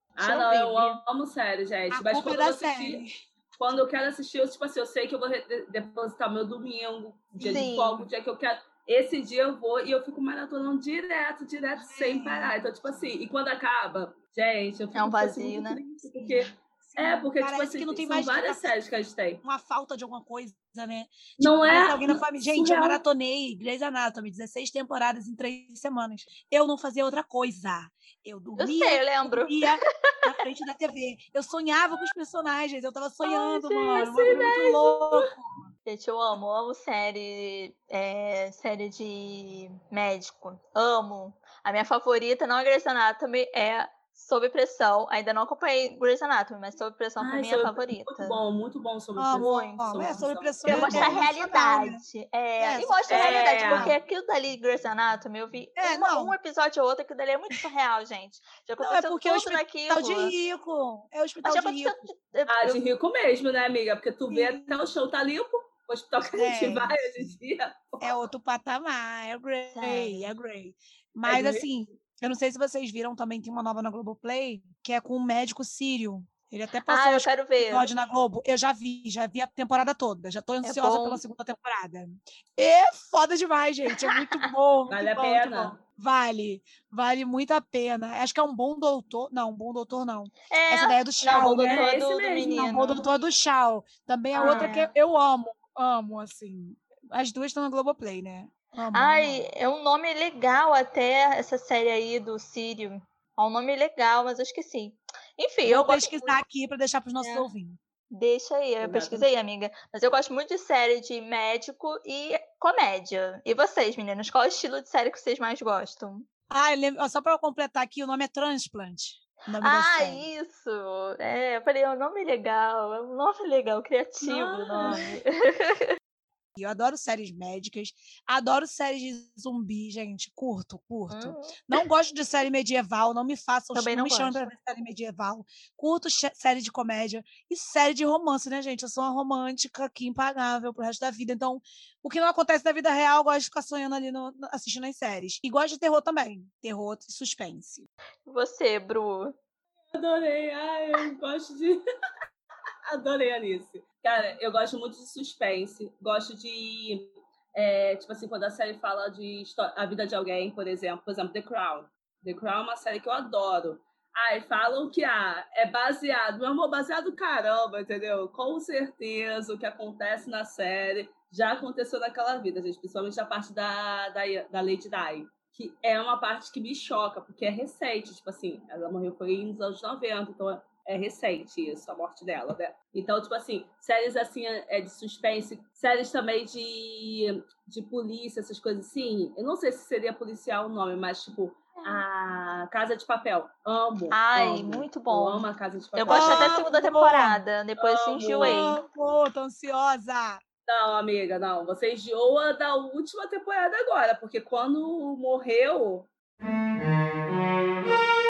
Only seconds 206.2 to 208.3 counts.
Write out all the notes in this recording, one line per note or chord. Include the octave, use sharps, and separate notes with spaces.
A3
D#3
F#3
A#4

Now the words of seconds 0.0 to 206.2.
Ah, Não não, eu amo série, gente. A mas culpa é quando da eu assisti, série. quando eu quero assistir, eu, tipo assim, eu sei que eu vou depositar meu domingo, dia Sim. de folga, o dia que eu quero. Esse dia eu vou e eu fico maratonando direto, direto, sem É. parar. Então, tipo assim, e quando acaba, gente, eu fico É um tipo assim, vazio, muito né? porque É, porque, tipo Parece assim, que não tem são mais várias séries que a gente tem. Uma falta de alguma coisa, né? Não Parece é? alguém na família. Gente, eu surreal. maratonei Grey's Anatomy, 16 temporadas em três semanas. Eu não fazia outra coisa. Eu Eu dormia, sei, eu lembro. ia na frente da TV. Eu sonhava com os personagens, eu tava sonhando, gente, mano. Um bagulho muito louco. Gente, eu amo, amo série, é, série de médico. Amo. A minha favorita, não é Grey's Anatomy, é Sob Pressão. Ainda não acompanhei Grey's Anatomy, mas Sob Pressão foi minha Sob- favorita. Muito bom, muito bom sobre Ah, pressão. muito. Ó, é, sobre pressão. É mostra a realidade. É, É, e mostra a é. realidade, porque aquilo dali, Grey's Anatomy, eu vi É, uma- um episódio ou outro, aquilo dali é muito surreal, gente. Já Não, é aconteceu porque é o tudo naquilo. Hospital de rico. É o hospital de aconteceu... rico. eu- Ah, eu- de rico mesmo, né, amiga? Porque tu vê Sim. até o chão tá limpo. O hospital que a gente É. vai hoje em dia. É outro patamar, é Grey, Sério. é Grey. Mas Grey. assim, eu não sei se vocês viram, também tem uma nova na Globoplay, que é com um médico sírio. Ele até passou Ah, eu quero ver. episódio na Globo. Eu já vi, já vi a temporada toda. Já tô ansiosa bom? pela segunda temporada. É foda demais, gente. É muito bom. Vale muito a bom, pena. bom. Vale, vale muito a pena. Acho que é um bom doutor. Não, um bom doutor não. É, Essa daí é do não, o né? doutor É do, esse do mesmo, menino. Não, um bom doutor é do Shaw. Também a Ah, outra que é. eu amo, amo, assim. As duas estão na Globoplay, né? Amo, Ai, amo. é um nome legal até essa série aí do Sírio. É um nome legal, mas eu esqueci. Enfim, eu Vou gosto pesquisar aqui para deixar para os nossos É. ouvintes. Deixa aí, eu pesquisei, amiga. Mas eu gosto muito de série de médico e comédia. E vocês, meninas, qual é o estilo de série que vocês mais gostam? Ah, eu só para eu completar aqui, o nome é Transplant. Ah, série. isso! É, eu falei, é um nome legal, é um nome legal, criativo o nome. Eu adoro séries médicas, adoro séries de zumbi, gente. Curto, curto. Hum, Não gosto de série medieval, não me façam, Também não me chamem pra ver série medieval. Curto série de comédia e série de romance, né, gente? Eu sou uma romântica aqui impagável pro resto da vida. Então, o que não acontece na vida real, eu gosto de ficar sonhando ali no- assistindo as séries. E gosto de terror também. Terror e suspense. Você, Bru. Adorei, ai, eu gosto de. Adorei, Alice. Cara, eu gosto muito de suspense, gosto de. é, tipo assim, quando a série fala de a vida de alguém, por exemplo, por exemplo, The Crown. The Crown é uma série que eu adoro. Ai, falam que ah, é baseado, meu amor, baseado caramba, entendeu? Com certeza o que acontece na série já aconteceu naquela vida, gente, principalmente a parte da, da, da Lady Di que é uma parte que me choca, porque é recente, tipo assim, ela morreu foi nos anos 90, então é recente isso, a morte dela, né? Então, tipo assim, séries assim é de suspense, séries também de, de polícia, essas coisas assim. Eu não sei se seria policial o nome, mas tipo, a Casa de Papel. Amo. Ai, amo. muito bom. Eu amo a Casa de Papel. Eu gosto até da segunda temporada. Depois Amo! enjoei. Amo, tô ansiosa! Não, amiga, não. Você enjoa da última temporada agora, porque quando morreu.